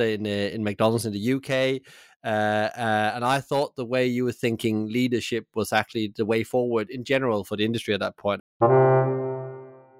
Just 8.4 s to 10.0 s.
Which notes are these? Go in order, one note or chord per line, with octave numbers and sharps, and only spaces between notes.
A#2
C3